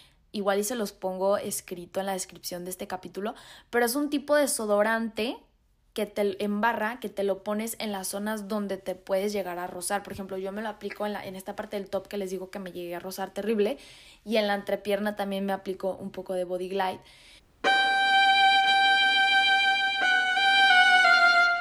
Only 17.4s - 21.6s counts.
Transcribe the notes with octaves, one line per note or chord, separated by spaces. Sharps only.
G5
G5
F#5
G5
F#5
F5